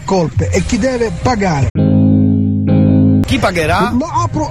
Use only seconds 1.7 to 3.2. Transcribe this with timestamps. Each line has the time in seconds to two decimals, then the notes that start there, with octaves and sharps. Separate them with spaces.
1.75 G2 D#3 G#3 C4
2.67 G2 D#3 G#3 C4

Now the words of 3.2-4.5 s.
Chi pagherà? No, apro